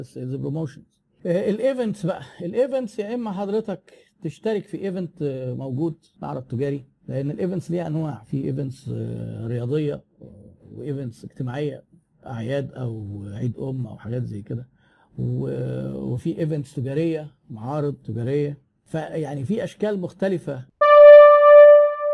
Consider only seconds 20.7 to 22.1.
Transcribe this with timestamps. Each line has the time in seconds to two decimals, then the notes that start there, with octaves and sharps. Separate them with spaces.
20.81 D5